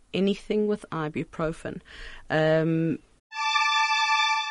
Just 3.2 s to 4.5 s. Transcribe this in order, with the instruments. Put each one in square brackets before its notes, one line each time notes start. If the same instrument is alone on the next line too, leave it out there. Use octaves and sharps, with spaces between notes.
[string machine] A5 D6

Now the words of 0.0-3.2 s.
anything with ibuprofen?" Um,